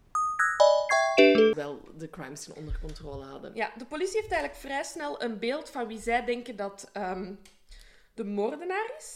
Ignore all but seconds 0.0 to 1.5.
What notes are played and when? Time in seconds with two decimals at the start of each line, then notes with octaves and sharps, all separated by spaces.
0.15 D#6
0.39 D#6 E6 F#6 G#6 A#6
0.60 D5 D#5 G#5 B5
0.89 E5 G5 C#6 G#6 C7
1.17 D4 G4 B4 E5 D7 E7
1.35 A3 A4